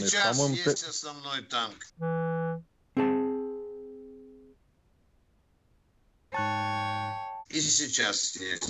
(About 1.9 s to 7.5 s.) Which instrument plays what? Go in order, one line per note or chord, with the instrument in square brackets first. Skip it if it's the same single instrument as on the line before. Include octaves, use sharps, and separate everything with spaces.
[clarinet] E3
[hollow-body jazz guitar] C4 G#4 A5
[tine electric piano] G#2 F#6 A6 [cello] C#5 [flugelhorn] G5 [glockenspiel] A5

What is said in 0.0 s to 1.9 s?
И сейчас По-моему, есть основной танк.